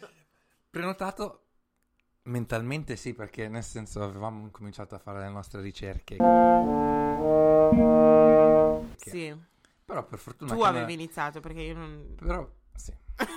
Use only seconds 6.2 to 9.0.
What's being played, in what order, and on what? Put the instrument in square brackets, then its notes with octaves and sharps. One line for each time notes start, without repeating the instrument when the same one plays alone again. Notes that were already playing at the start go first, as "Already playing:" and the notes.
Already playing: [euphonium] F3 [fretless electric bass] A#3
[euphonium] D3
D#3
[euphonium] D#3 [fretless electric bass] A#3